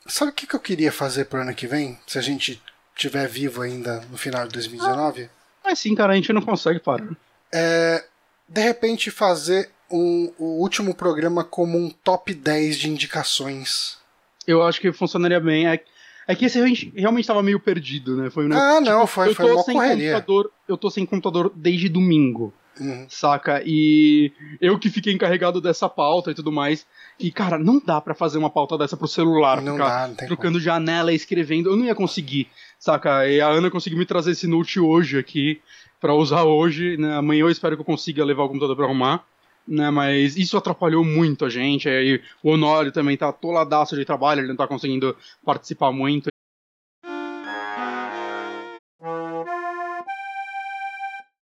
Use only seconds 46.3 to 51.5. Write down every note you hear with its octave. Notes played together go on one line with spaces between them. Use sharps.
D4 F4
G#2 G#6
B3 F#4
F4 A#4
E3
F4
G5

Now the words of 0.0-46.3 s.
Sabe o que, que eu queria fazer pro ano que vem? Se a gente tiver vivo ainda no final de 2019? Ah, sim, cara, a gente não consegue parar. É, de repente fazer um, o último programa como um top 10 de indicações. Eu acho que funcionaria bem. É, é que esse realmente estava meio perdido, né? Foi, né? Ah, não, tipo, foi, foi uma correria. Computador, eu tô sem computador desde domingo. Uhum. Saca? E eu que fiquei encarregado dessa pauta e tudo mais. E, cara, não dá para fazer uma pauta dessa pro celular. Não ficar dá, não tem trocando como. janela e escrevendo. Eu não ia conseguir, saca? E a Ana conseguiu me trazer esse note hoje aqui para usar hoje. Né? Amanhã eu espero que eu consiga levar o computador pra arrumar. Né, mas isso atrapalhou muito a gente. Aí o Honório também tá toladaço de trabalho, ele não tá conseguindo participar muito.